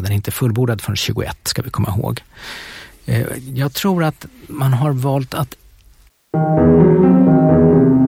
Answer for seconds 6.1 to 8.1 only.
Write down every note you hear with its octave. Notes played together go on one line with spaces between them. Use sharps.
D#3
E2
F#3
C4
D#3
E2
C3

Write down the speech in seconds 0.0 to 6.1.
Den är inte fullbordad förrän 21 ska vi komma ihåg. Eh, jag tror att man har valt att